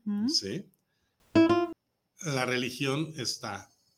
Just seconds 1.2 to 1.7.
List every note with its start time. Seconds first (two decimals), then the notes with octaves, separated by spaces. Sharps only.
1.35 E4
1.49 F4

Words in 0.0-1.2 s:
¿sí?